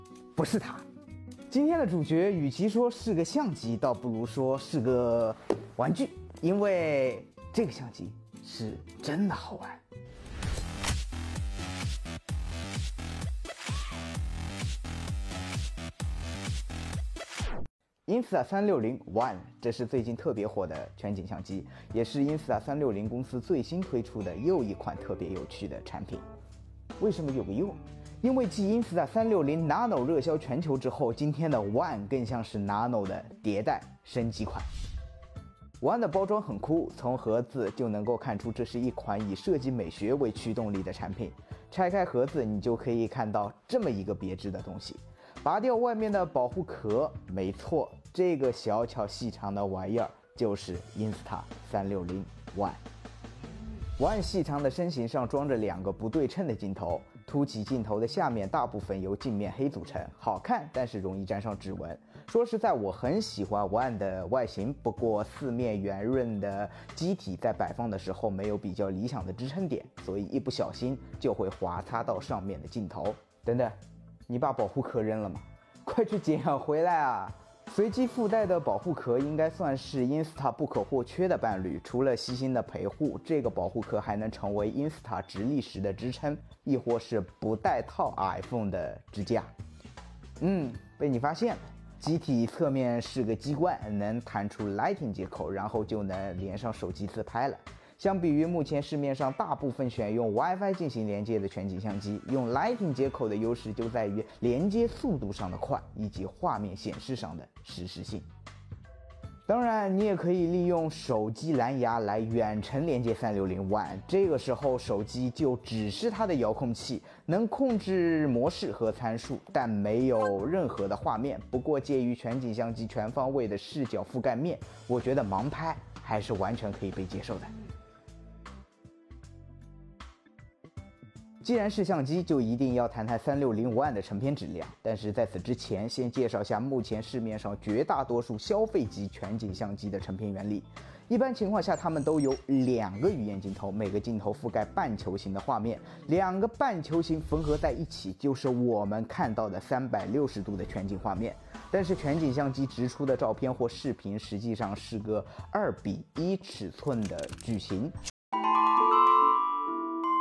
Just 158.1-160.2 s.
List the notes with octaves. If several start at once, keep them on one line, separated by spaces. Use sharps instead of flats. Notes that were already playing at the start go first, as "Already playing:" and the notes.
A3 E4 G4 G5 B5
A5 C6
B5 D6
B5 D6
B3 F4 A4 B5 D6
C6 E6
B5 D6
D4 A4
B3 E4 G4
C6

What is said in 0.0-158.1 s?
不是它。今天的主角与其说是个相机，倒不如说是个玩具，因为这个相机是真的好玩。Insta 360 One，这是最近特别火的全景相机，也是 Insta 360公司最新推出的又一款特别有趣的产品。为什么有个又？因为继 Insta 360 Nano 热销全球之后，今天的 One 更像是 Nano 的迭代升级款。One 的包装很酷，从盒子就能够看出这是一款以设计美学为驱动力的产品。拆开盒子，你就可以看到这么一个别致的东西。拔掉外面的保护壳，没错，这个小巧细长的玩意儿就是 Insta 360 One。One 细长的身形上装着两个不对称的镜头，凸起镜头的下面大部分由镜面黑组成，好看，但是容易沾上指纹。说实在，我很喜欢 One 的外形，不过四面圆润的机体在摆放的时候没有比较理想的支撑点，所以一不小心就会划擦到上面的镜头。等等。你把保护壳扔了吗？快去捡回来啊！随机附带的保护壳应该算是 Insta 不可或缺的伴侣。除了细心的陪护，这个保护壳还能成为 Insta 直立时的支撑，亦或是不带套 iPhone 的支架。嗯，被你发现了。机体侧面是个机关，能弹出 Lightning 接口，然后就能连上手机自拍了。相比于目前市面上大部分选用 WiFi 进行连接的全景相机，用 Lightning 接口的优势就在于连接速度上的快，以及画面显示上的实时性。当然，你也可以利用手机蓝牙来远程连接360 One，这个时候手机就只是它的遥控器，能控制模式和参数，但没有任何的画面。不过，介于全景相机全方位的视角覆盖面，我觉得盲拍还是完全可以被接受的。既然是相机，就一定要谈谈三六零 One 的成片质量。但是在此之前，先介绍下目前市面上绝大多数消费级全景相机的成片原理。一般情况下，它们都有两个鱼眼镜头，每个镜头覆盖半球形的画面，两个半球形缝合在一起，就是我们看到的三百六十度的全景画面。但是全景相机直出的照片或视频实际上是个二比一尺寸的矩形，